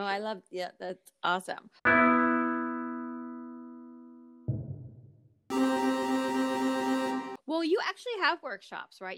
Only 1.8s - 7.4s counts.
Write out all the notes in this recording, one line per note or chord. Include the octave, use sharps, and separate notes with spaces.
B3 E4
C4 G4 A#5